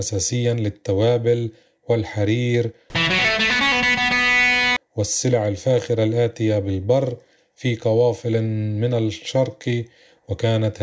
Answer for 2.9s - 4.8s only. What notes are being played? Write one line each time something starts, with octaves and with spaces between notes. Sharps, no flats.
E3
F#3
B3
A3
A3
B3
C#4
B3
B3
B3
B3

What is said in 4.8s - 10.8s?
والسلع الفاخرة الآتية بالبر في قوافل من الشرق وكانت